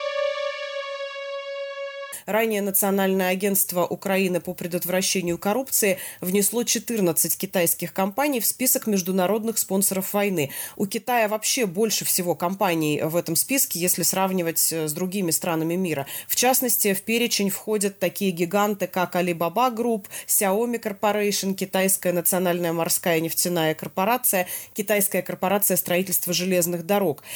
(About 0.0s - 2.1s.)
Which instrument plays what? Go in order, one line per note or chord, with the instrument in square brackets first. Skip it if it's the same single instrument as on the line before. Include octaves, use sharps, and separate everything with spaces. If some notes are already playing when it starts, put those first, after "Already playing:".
Already playing: [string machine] C#5 D5
C#5
C#5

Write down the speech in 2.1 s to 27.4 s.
Ранее Национальное агентство Украины по предотвращению коррупции внесло 14 китайских компаний в список международных спонсоров войны. У Китая вообще больше всего компаний в этом списке, если сравнивать с другими странами мира. В частности, в перечень входят такие гиганты, как Alibaba Alibaba Group, Xiaomi Corporation, Китайская национальная морская нефтяная корпорация, Китайская корпорация строительства железных дорог.